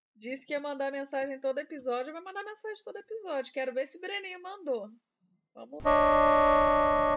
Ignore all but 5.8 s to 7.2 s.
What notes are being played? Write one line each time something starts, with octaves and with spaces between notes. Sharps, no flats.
D4 C#5 D#5